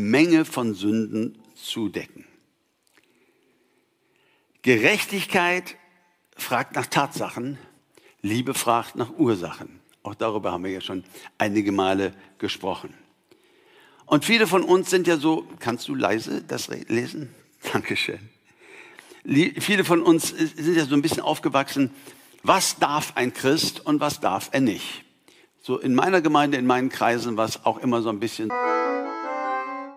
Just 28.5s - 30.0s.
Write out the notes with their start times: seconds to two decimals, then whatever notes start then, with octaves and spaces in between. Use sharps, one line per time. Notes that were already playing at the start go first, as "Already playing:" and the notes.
Already playing: B3 B4
28.63 E4 A4
28.83 C#4
29.03 E4 A4
29.23 C4 D4 C5
29.44 G4
29.65 C#4